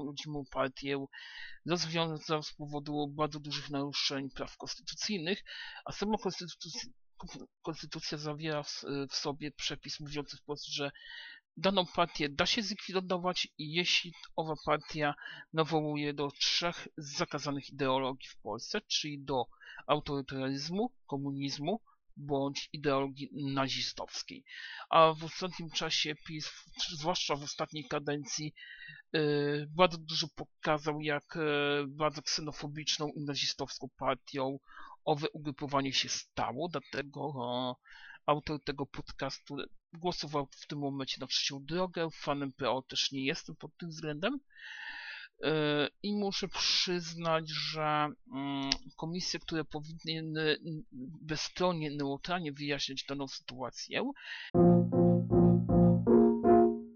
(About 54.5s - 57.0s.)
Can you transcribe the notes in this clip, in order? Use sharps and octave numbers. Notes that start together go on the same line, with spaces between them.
A#2 F3 C4
A#2 F3 C4
A#2 F3 C4
A#2 F3 C4
A#3 F4 G#4
A#3 F4 G#4